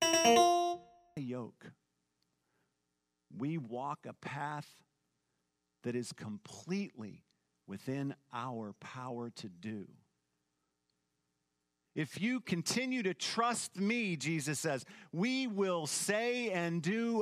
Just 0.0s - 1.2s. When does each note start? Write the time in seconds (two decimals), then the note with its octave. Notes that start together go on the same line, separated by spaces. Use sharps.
0.02 E4
0.13 E4
0.25 A#3
0.36 F4